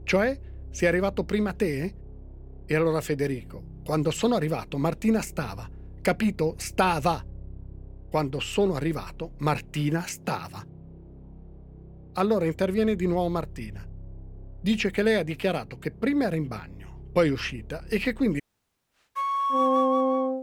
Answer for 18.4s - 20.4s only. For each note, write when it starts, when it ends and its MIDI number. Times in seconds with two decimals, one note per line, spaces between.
19.16 20.26 85
19.52 20.40 60